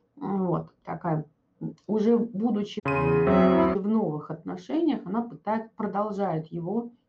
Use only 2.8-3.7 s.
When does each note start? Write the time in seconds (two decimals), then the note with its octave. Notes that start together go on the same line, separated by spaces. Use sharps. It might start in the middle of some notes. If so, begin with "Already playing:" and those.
2.85 E2 C#3 C6 D#7
3.27 F#2 F#3 C4 E5
3.52 D2 E4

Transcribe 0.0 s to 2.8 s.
Вот такая, уже будучи